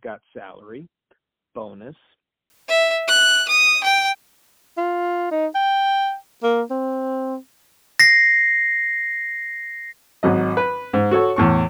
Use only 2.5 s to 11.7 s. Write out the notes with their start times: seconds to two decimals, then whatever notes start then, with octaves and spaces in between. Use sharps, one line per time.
2.68 E5
3.08 F#6
3.48 D#6
3.84 G5
4.77 F4
5.31 D#4
5.55 G5
6.43 A#3
6.70 C4
8.00 A#6 C7
10.23 G#1 F#3 D#5
10.57 B4
10.93 G#2
11.11 F#4 A4 C#5
11.36 E2 A2 C#6